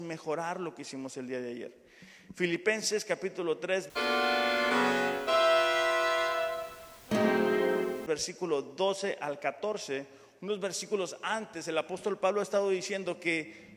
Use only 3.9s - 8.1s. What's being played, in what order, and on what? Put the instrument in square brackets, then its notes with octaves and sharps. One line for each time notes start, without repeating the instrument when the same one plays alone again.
[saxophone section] A#3 B3 D4 F4 F#4 A4
C#3 F#3 B3
F4 G4 B4 E5
[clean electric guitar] A2 E3 F#3 [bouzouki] G#3 D#4 [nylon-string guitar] A3 [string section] C4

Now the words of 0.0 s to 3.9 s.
mejorar lo que hicimos el día de ayer. Filipenses capítulo 3,